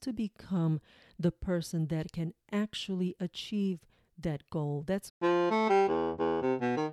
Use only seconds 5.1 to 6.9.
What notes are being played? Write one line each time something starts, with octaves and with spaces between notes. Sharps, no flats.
F3
A3
G3
E2
E2
C3
B2
D#3